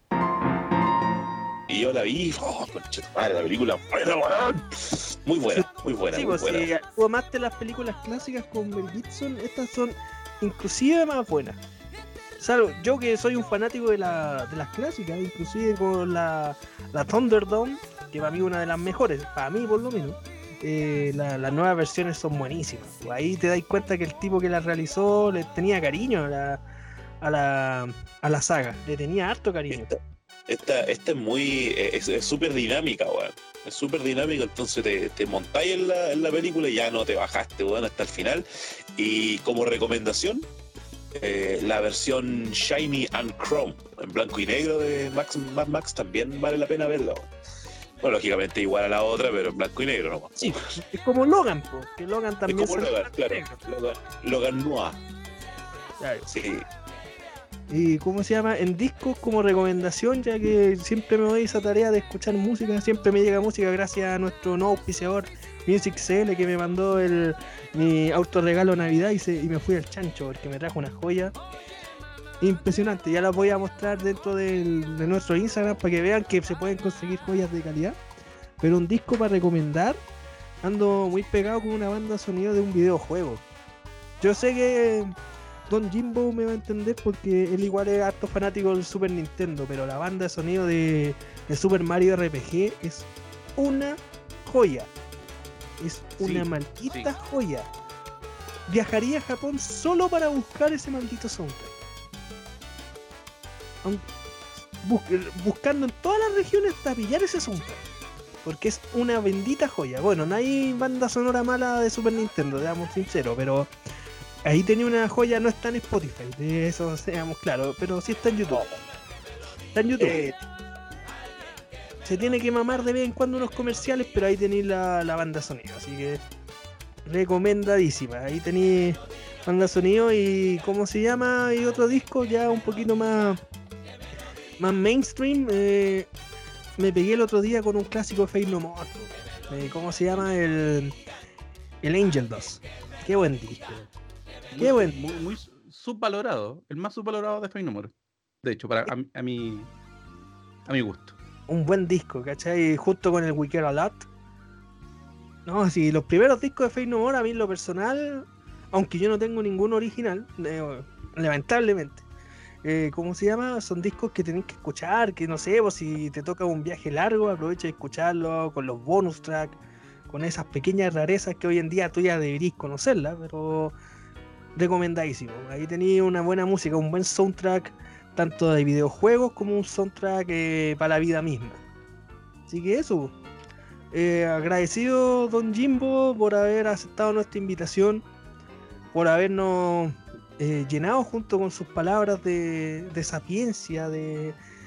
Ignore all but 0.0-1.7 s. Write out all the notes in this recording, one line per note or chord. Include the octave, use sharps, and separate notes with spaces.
C2 C3 F3 A#5
C6
C2 C3 F3
A1 A2 F3 A#5
C6
A#5
A2 F3 A#5